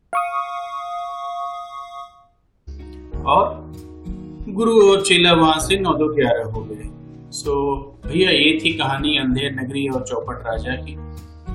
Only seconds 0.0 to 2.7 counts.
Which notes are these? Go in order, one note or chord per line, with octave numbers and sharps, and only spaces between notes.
F5 C#6 D#6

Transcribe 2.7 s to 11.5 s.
और गुरु और चेला वहाँ से नौ दो ग्यारह हो गए। सो भैया ये थी कहानी अंधेर नगरी और चौपट राजा की।